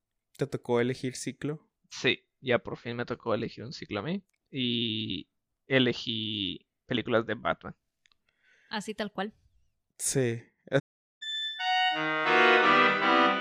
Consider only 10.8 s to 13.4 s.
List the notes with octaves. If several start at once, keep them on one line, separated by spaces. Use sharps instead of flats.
A6
F#5 A#5
D#3
A#3 D#4 F4 F#4 B4 E5
D#3 G3 B3 D5 E5
G3 B3 C4 E4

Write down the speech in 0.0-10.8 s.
te tocó elegir ciclo. Sí, ya por fin me tocó elegir un ciclo a mí. Y elegí películas de Batman. Así tal cual. Sí. O